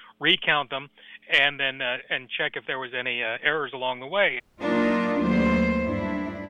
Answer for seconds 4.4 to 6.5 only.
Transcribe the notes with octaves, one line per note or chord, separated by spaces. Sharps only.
F#3 A#3 D4 D#4 F4 A#4
D#2 F#3 A3 B3 C5
G2 D4 E4